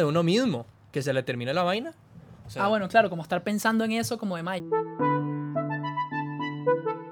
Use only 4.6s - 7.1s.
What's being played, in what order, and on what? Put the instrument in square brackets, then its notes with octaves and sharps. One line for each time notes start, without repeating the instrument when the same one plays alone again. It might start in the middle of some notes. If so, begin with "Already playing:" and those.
Already playing: [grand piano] E3
[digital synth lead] A4
[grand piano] D3 [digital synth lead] B4
[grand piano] D3 [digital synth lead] E5
[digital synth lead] A5
B5
B5
[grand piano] D3 [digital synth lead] A5
[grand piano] D3 [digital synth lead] B5
[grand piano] E3 [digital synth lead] B4
[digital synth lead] A4